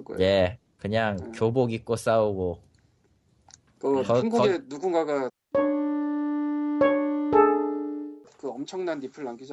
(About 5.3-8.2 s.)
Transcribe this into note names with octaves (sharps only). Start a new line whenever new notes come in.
D4 C#5
C#5
G#4 A4